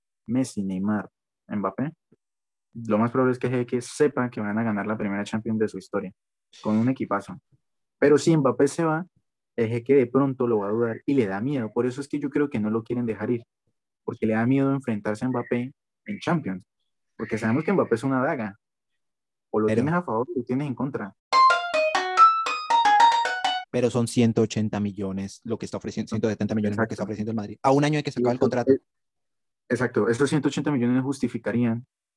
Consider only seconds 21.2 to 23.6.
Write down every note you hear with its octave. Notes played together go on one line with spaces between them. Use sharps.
C6
F5
D#5
F#4
E6
D#6
A#5
G#4
A#5
A#5
F#5
F#5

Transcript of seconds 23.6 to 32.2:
Pero son 180 millones lo que está ofreciendo, 170 millones lo que está ofreciendo el Madrid. A un año de que se acabe el contrato. Exacto, estos 180 millones justificarían